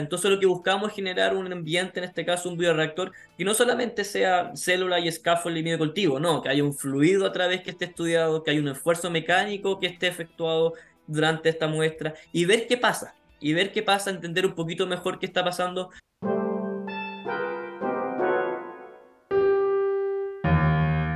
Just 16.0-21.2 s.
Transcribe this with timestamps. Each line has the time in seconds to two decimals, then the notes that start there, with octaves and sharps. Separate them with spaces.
16.22 G3 A3 G4 C5
16.87 A5
17.25 F4 G#4 A#4 B4 G5
17.81 B3 C4 D#4 G4 A#4 C5
18.18 D#4 F4 F#4 A4 B4 C#5
19.31 G4
20.44 D#2